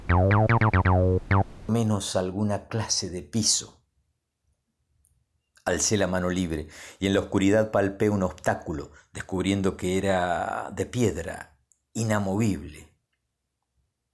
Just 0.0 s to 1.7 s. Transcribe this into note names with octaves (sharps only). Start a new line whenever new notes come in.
F2
F#2
G2
G#2
A2
A#2
A2
F#2
F#2
G2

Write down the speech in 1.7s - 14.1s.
menos alguna clase de piso. Alcé la mano libre y en la oscuridad palpé un obstáculo, descubriendo que era de piedra inamovible.